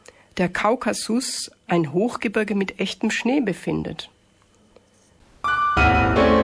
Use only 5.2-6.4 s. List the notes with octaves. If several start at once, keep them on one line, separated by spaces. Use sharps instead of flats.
D6 F#6
D#1 G#1 E4 F#5 F6 D#7
A3 C4 C#4 D5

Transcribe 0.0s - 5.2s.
der Kaukasus ein Hochgebirge mit echtem Schnee befindet.